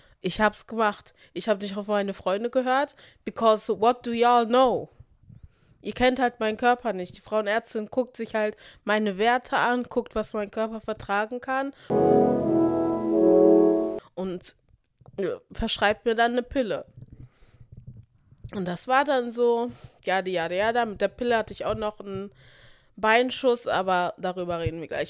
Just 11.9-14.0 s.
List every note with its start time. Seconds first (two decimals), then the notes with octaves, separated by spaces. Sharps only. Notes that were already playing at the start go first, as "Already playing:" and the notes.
Already playing: F#2 C#3 E3 G#3 B3
12.37 E2 B2 A3 E4
13.11 F#3 A3 E4 G#4 C#5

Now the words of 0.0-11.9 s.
Ich hab's gemacht. Ich habe nicht auf meine Freunde gehört, because what do y'all know? Ihr kennt halt meinen Körper nicht. Die Frauenärztin guckt sich halt meine Werte an, guckt, was mein Körper vertragen kann